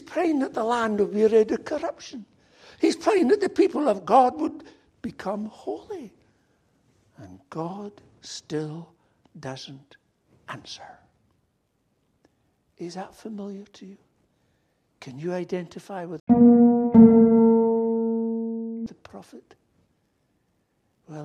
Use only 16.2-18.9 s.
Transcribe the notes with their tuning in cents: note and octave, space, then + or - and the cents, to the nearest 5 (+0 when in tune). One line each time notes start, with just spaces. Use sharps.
A#3 +40
A#3 -45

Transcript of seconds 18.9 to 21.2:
the prophet? Well,